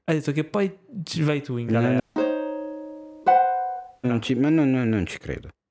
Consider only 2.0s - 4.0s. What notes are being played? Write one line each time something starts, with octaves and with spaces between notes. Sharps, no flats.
D#4 C5 C#5
B4 C5 F#5